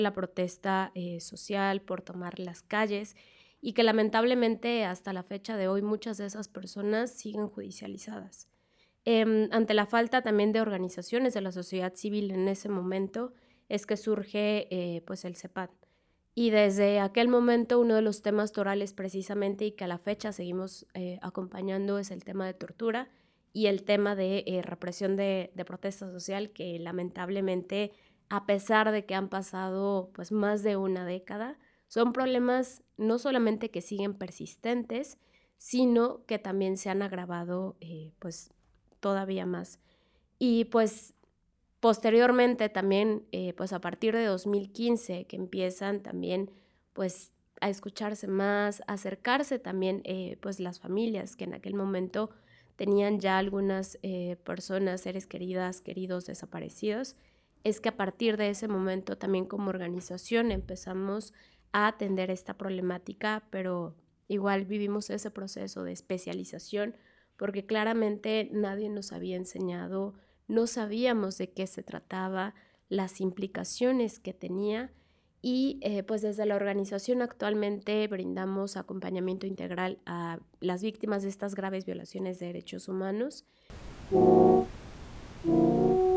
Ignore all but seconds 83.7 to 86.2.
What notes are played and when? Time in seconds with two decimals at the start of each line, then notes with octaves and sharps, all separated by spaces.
84.11 G#2 F3 A#3 F#4
85.43 D3 F3 A#3 E4
85.77 F#4